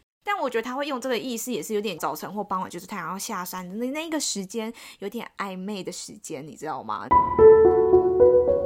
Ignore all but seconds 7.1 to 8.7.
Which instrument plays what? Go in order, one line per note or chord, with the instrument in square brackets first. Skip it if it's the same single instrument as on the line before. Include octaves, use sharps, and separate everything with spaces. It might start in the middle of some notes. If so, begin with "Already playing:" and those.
[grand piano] B5
A4
F#4
F#4
B4
C#5